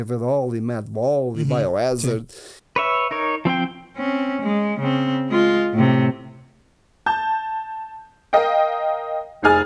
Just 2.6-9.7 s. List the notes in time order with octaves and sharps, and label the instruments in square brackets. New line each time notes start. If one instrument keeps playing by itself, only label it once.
[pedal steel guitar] B4 C#5 E5
D#4 A#4 C#5
F3 C4 C5 G5
[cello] C4 C#4
G#3
C#3 C4
G#3 F4
A2 C3
[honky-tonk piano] A5 G6
A#4 D#5 F5 G5
F1 D#4 G#4 G#5 F6 A6